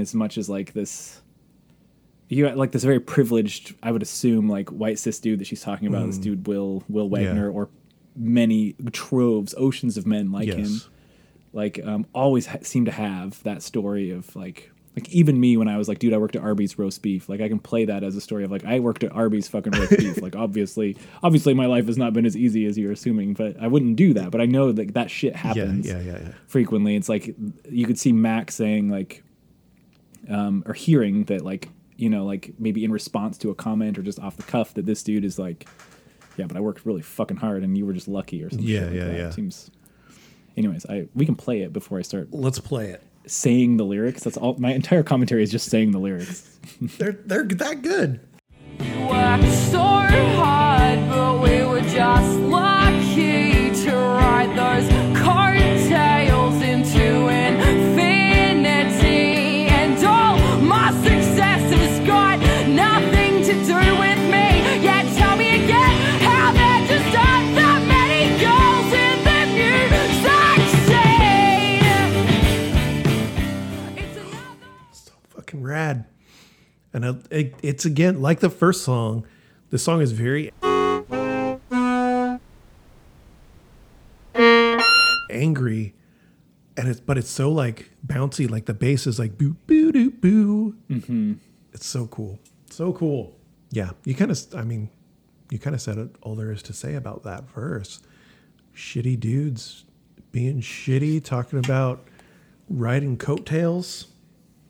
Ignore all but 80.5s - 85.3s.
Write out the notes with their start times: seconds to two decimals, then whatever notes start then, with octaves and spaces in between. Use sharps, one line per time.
80.64 F#2 F#4 G#4
81.10 G#2 C3 C4
81.72 B3
84.37 A#3
84.80 F6